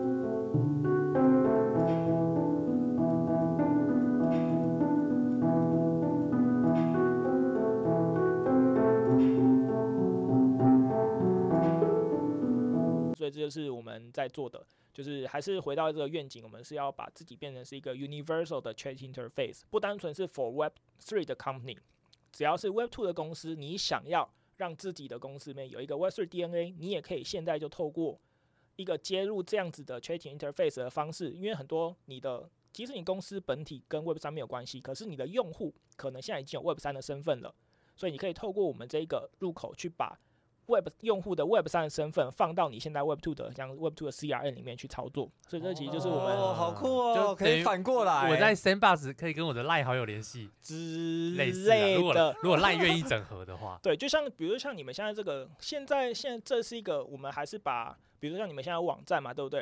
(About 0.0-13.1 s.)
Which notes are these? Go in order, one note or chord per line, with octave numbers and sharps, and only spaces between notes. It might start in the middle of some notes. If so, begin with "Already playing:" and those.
Already playing: C4 F#4
A3
D3
F#4
C4
A3
E3
E3
D4
B3
E3
E3
D4
B3
E3
E3
D4
B3
E3
E3
D4
B3
E3
F#4
C4
A3
E3
F#4
C4
A3
C3
C3
A3
F#3
C3
C3
A3
F#3
E3
A4
D4
B3
E3